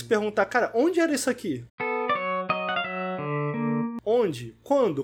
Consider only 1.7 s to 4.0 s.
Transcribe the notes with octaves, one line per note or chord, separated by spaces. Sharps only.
B3 A4
D5
F#3 C#5
F#3 D#5
F#5
F5
F#3 E5
D3
A#3